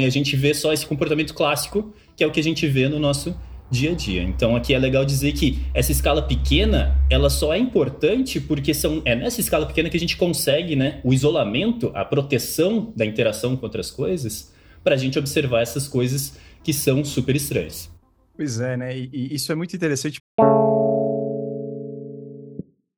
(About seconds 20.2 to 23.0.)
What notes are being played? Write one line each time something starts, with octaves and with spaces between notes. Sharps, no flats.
C#3 A3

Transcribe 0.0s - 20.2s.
e a gente vê só esse comportamento clássico, que é o que a gente vê no nosso dia a dia. Então aqui é legal dizer que essa escala pequena, ela só é importante porque são, é nessa escala pequena que a gente consegue, né, o isolamento, a proteção da interação com outras coisas, para a gente observar essas coisas que são super estranhas. Pois é, né? E, e, isso é muito interessante